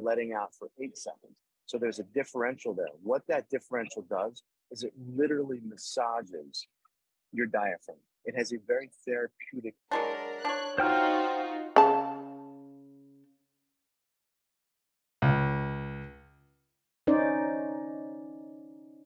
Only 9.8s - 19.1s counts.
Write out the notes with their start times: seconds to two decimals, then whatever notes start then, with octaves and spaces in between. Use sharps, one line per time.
9.91 F#3 G#3 D4 A#4
10.45 D4 C#5 F#6
10.78 D#4 F4 F#4 C5 G5 F6
11.76 C#3 A5
15.22 C#2
17.07 C#4 D#4 C5 D5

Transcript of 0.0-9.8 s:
letting out for eight seconds. So there's a differential there. What that differential does is it literally massages your diaphragm. It has a very therapeutic